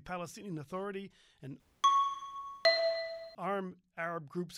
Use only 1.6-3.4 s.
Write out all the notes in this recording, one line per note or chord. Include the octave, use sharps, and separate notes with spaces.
C#6
E5